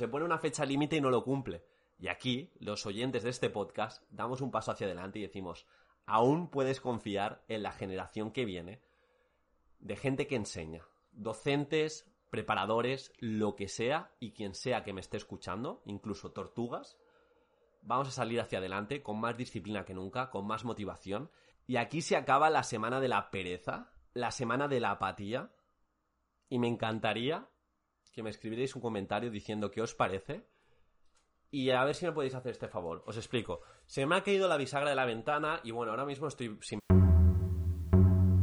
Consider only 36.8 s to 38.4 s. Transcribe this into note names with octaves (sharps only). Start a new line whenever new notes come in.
F#2
E2
F#2